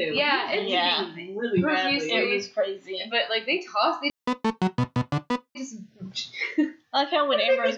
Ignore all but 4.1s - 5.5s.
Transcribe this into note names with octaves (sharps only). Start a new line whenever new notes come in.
B3
A3
F#3
B2
B2
D3
B3